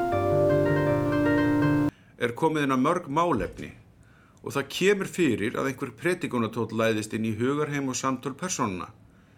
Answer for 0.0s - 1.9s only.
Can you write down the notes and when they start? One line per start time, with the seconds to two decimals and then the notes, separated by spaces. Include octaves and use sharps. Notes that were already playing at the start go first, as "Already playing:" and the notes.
Already playing: A#3 C4 F4 F5
0.12 G2 D5
0.30 D3
0.49 D3 C5
0.65 D3 A#4
0.76 C5
0.86 A#2 D5
1.06 D4
1.12 C5
1.24 A#3 A#4
1.38 C5
1.44 A#2
1.61 D3 C5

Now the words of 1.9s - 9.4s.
er komið inn á mörg málefni og það kemur fyrir að einhver pretikunatótt læðist inn í hugarheim og samtól personuna